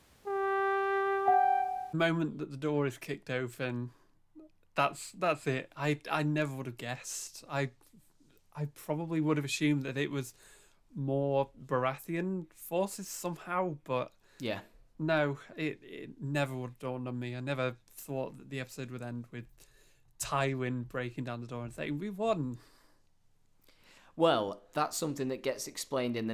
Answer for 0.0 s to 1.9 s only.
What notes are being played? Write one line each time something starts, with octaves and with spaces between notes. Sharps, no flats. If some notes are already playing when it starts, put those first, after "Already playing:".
G4
F#5 G5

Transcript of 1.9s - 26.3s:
moment that the door is kicked open, that's that's it. I I never would have guessed. I I probably would have assumed that it was more Baratheon forces somehow, but Yeah. no, it it never would have dawned on me. I never thought that the episode would end with Tywin breaking down the door and saying, "We won." Well, that's something that gets explained in the